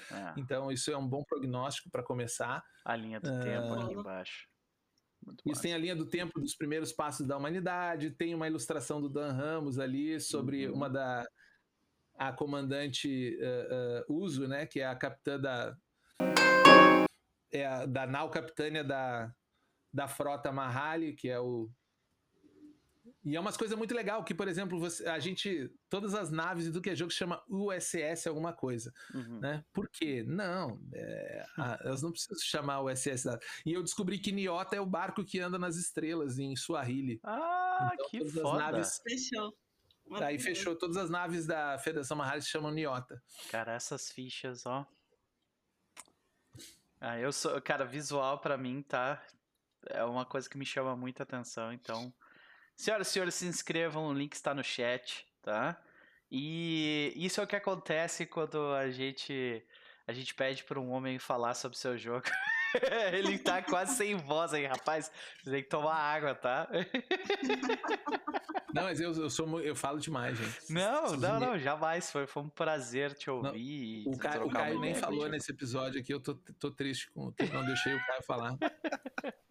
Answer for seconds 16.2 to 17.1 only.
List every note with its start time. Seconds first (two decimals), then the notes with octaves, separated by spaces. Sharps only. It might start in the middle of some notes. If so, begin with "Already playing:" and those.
Already playing: F#3 C4 D#4
16.37 C5
16.65 F#3 C4 D#4 G#4 C#5